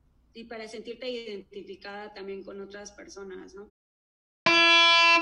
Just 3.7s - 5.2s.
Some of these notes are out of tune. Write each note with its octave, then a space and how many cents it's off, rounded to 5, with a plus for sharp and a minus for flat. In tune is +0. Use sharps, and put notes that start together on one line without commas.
E4 +35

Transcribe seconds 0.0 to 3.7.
y para sentirte identificada también con otras personas, ¿no?